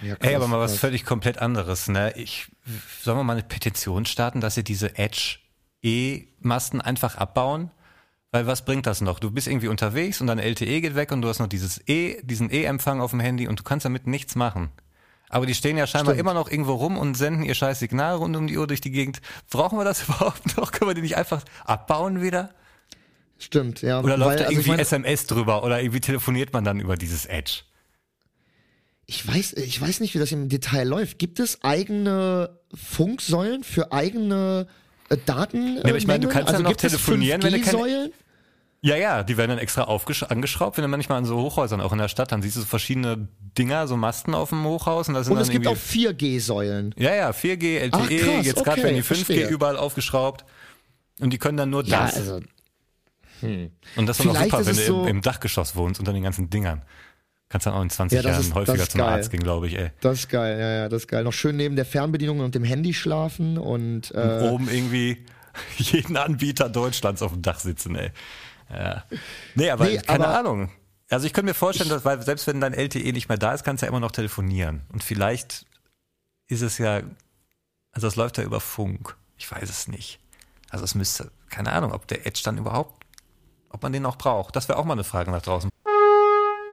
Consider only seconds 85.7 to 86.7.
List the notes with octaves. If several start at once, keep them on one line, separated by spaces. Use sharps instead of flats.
G#4